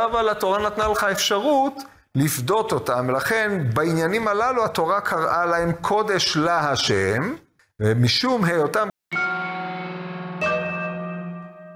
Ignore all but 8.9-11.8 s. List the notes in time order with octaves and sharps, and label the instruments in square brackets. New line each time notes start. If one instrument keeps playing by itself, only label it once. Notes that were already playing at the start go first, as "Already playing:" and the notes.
[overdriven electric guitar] F3 F#4 [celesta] F6 C#7
[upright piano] D#5 D6 G6 [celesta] E7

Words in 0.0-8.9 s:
אבל התורה נתנה לך אפשרות לפדות אותם, ולכן בעניינים הללו התורה קראה להם קודש להשם, ומשום היותם